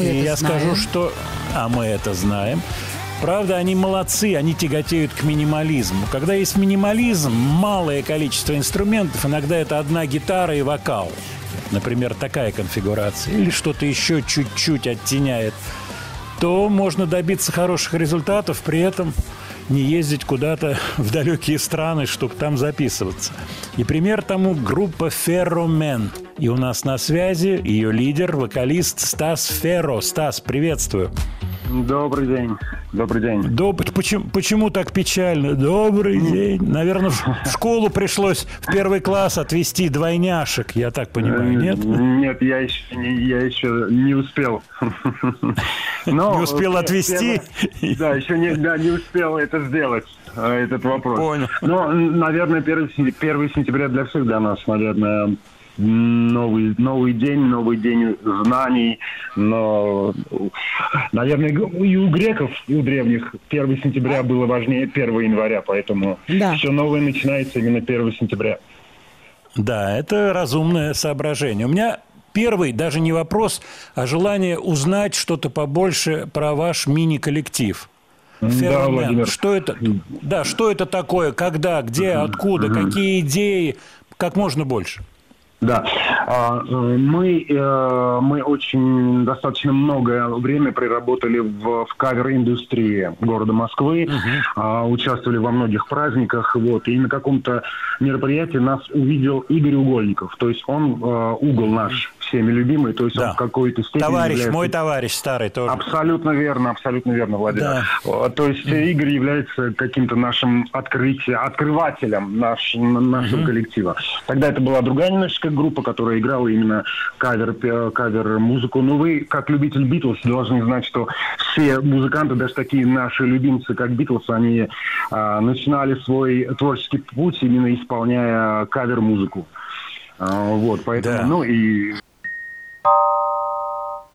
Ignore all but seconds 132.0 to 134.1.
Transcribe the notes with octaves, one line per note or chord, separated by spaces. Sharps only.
A#6
D5 G5 A#5 C6 D#6